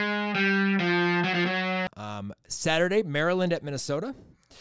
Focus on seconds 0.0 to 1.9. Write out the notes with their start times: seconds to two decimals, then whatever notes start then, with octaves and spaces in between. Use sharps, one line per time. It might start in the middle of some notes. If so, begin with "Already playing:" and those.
Already playing: G#3
0.35 G3
0.80 F3
1.24 F#3
1.34 F3
1.46 F#3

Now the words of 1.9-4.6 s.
Um, Saturday Maryland at Minnesota.